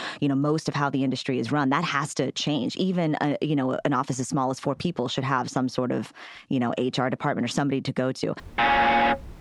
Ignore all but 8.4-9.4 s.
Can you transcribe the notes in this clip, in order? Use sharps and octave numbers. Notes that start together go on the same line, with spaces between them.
A#2 C#4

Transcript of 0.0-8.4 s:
you know, most of how the industry is run. That has to change. Even, uh, you know, an office as small as four people should have some sort of, you know, HR department or somebody to go to.